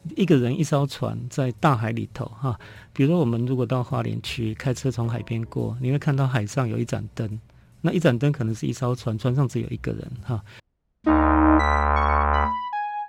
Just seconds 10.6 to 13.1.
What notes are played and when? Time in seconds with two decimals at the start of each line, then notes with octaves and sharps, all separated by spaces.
11.06 D2 D#4
11.59 B6
11.96 C#6
12.33 B5
12.73 G#5